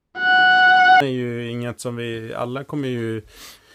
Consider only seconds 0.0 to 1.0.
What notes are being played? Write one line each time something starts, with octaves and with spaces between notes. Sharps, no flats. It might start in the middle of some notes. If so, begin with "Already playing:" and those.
F#5